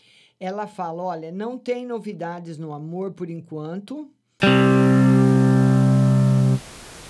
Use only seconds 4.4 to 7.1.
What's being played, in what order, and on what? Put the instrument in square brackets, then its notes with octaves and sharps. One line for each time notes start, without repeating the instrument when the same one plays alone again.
[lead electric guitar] C3 G3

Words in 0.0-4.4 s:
Ela fala: olha, não tem novidades no amor por enquanto,